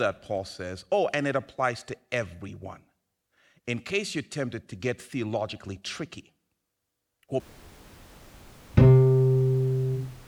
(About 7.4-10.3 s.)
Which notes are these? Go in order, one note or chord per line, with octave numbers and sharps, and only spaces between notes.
C3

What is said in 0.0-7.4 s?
that Paul says, oh, and it applies to everyone in case you're tempted to get theologically tricky. Well,